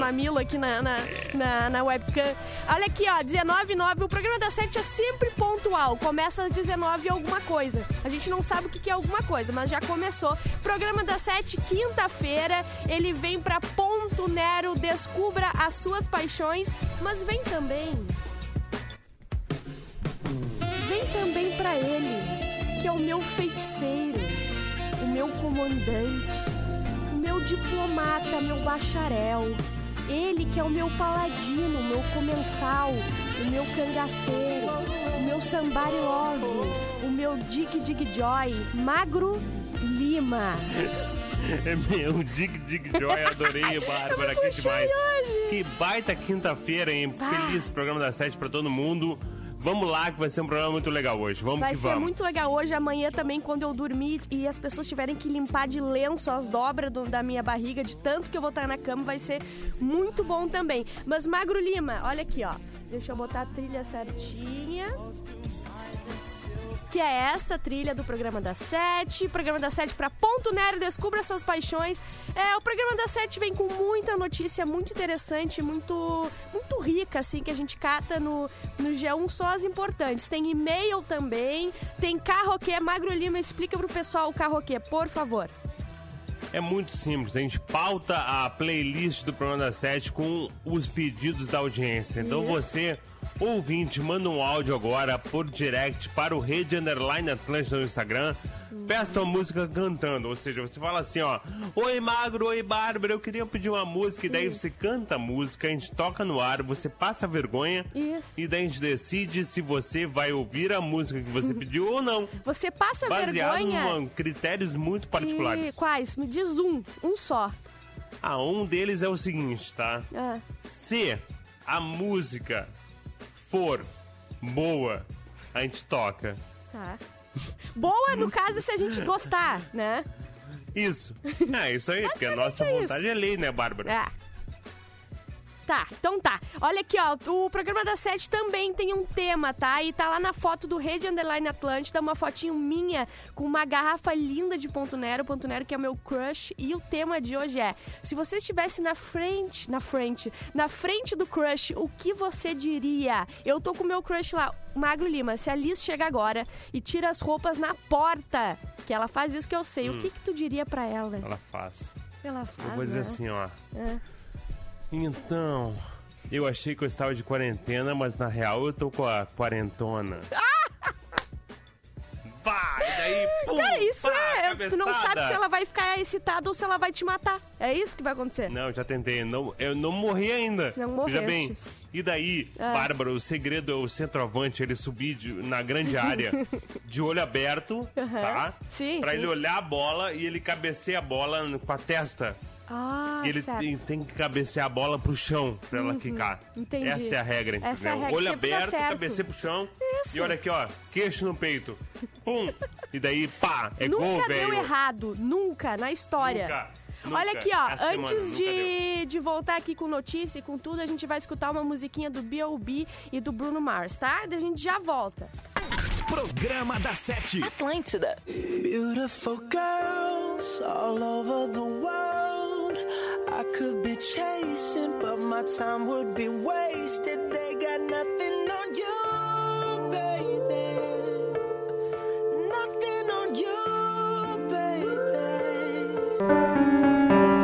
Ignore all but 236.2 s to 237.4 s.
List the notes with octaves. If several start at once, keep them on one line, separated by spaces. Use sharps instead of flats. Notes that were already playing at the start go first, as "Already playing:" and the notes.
Already playing: G3
D4
C#4
C#4
G3